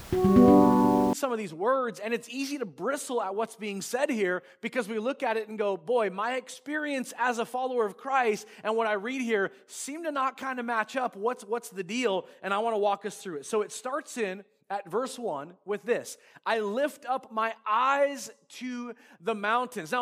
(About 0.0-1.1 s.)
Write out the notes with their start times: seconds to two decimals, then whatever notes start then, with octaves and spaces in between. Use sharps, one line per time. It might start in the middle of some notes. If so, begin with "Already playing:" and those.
0.13 F#4
0.24 G3
0.36 B3
0.48 D4